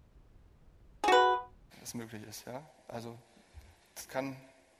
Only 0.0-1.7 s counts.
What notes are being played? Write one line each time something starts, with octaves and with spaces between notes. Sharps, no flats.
F#4 G#4 B4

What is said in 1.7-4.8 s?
das möglich ist. Ja? Also es kann